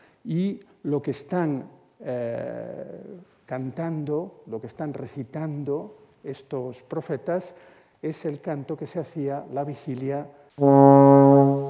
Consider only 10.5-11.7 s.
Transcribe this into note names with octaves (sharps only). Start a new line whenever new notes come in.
C#3